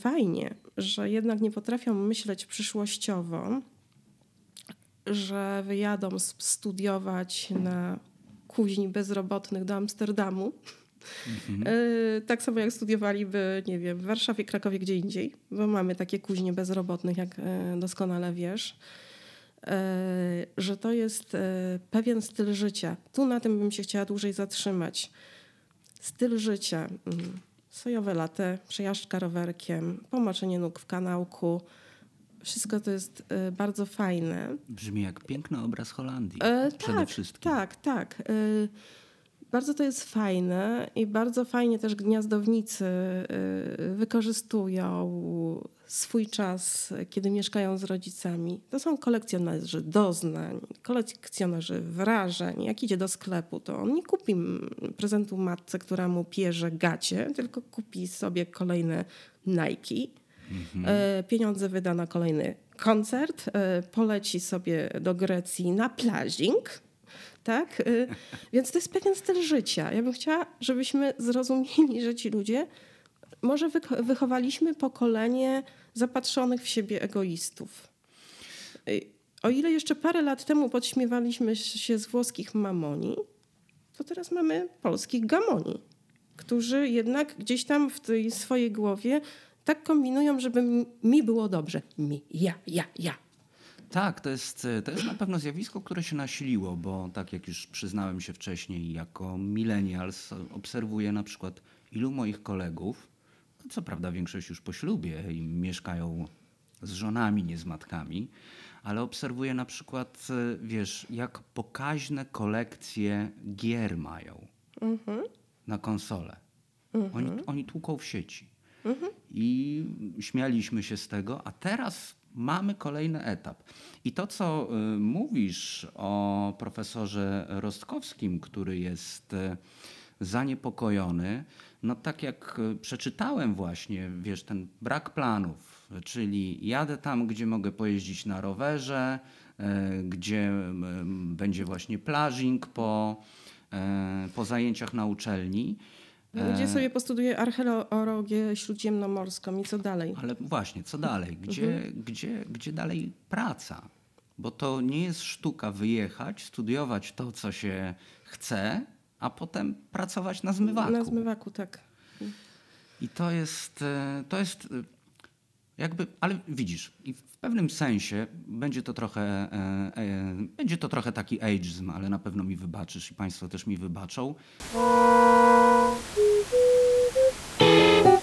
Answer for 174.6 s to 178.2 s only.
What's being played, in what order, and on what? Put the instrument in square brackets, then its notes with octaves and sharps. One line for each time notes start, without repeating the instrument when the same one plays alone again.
[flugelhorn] A#3 [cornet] B4
[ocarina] G#4
B4
C5
[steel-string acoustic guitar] E3 [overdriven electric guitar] G#4 A4
[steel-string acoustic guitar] F2
F#4 G4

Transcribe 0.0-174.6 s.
fajnie, że jednak nie potrafią myśleć przyszłościowo, że wyjadą studiować na kuźni bezrobotnych do Amsterdamu. E, Tak samo jak studiowaliby, nie wiem, w Warszawie, Krakowie, gdzie indziej, bo mamy takie kuźnie bezrobotnych, jak e, doskonale wiesz. E, Że to jest pewien styl życia. Tu na tym bym się chciała dłużej zatrzymać. Styl życia. mm, Sojowe latte, przejażdżka rowerkiem, pomoczenie nóg w kanałku. Wszystko to jest e, bardzo fajne. Brzmi jak piękny obraz Holandii. E, przede tak, wszystkim. Tak, tak. E, bardzo to jest fajne i bardzo fajnie też gniazdownicy e, wykorzystują swój czas, kiedy mieszkają z rodzicami. To są kolekcjonerzy doznań, kolekcjonerzy wrażeń. Jak idzie do sklepu, to on nie kupi prezentu matce, która mu pierze gacie, tylko kupi sobie kolejne Nike. E, Pieniądze wyda na kolejny koncert, e, poleci sobie do Grecji na plażing. Tak? E, Więc to jest pewien styl życia. Ja bym chciała, żebyśmy zrozumieli, że ci ludzie, może wycho- wychowaliśmy pokolenie zapatrzonych w siebie egoistów. O ile jeszcze parę lat temu podśmiewaliśmy się z włoskich mamoni, to teraz mamy polskich gamoni, którzy jednak gdzieś tam w tej swojej głowie tak kombinują, żeby mi było dobrze. Mi, ja, ja, ja. Tak, to jest, to jest na pewno zjawisko, które się nasiliło, bo tak jak już przyznałem się wcześniej, jako millennials obserwuję na przykład ilu moich kolegów, co prawda większość już po ślubie i mieszkają z żonami, nie z matkami, ale obserwuję na przykład, wiesz, jak pokaźne kolekcje gier mają mhm. na konsole. Mhm. Oni, oni tłuką w sieci. I śmialiśmy się z tego, a teraz mamy kolejny etap. I to, co y, mówisz o profesorze Rostkowskim, który jest y, zaniepokojony, no tak jak y, przeczytałem właśnie, wiesz, ten brak planów, czyli jadę tam, gdzie mogę pojeździć na rowerze, gdzie będzie właśnie plażing po, po zajęciach na uczelni. Gdzie sobie postuduje archeologię śródziemnomorską i co dalej? Ale właśnie, co dalej? Gdzie, mhm. gdzie, gdzie dalej praca? Bo to nie jest sztuka wyjechać, studiować to, co się chce, a potem pracować na zmywaku. Na zmywaku, tak. I to jest, e, to jest e, jakby, ale widzisz, i w pewnym sensie będzie to trochę, e, e, będzie to trochę taki ageism, ale na pewno mi wybaczysz i Państwo też mi wybaczą.